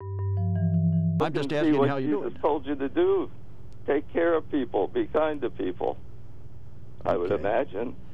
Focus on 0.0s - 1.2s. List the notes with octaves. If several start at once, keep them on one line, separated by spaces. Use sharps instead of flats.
G2
G2
F3
E3
E3
E3